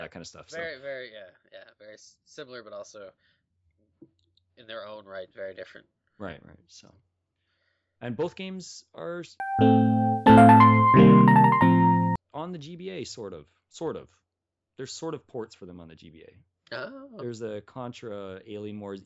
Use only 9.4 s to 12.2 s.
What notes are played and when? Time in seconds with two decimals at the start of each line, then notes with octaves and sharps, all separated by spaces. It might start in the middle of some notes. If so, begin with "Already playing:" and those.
Already playing: G5
9.59 A2 A3 C4
10.26 A2 A3 C4 A5
10.37 F5
10.49 A5
10.60 C6
10.94 C3 D#3 G3 A#3
11.28 A#5
11.36 A5
11.44 A#5
11.52 C6
11.61 A2 F3 C4 A#5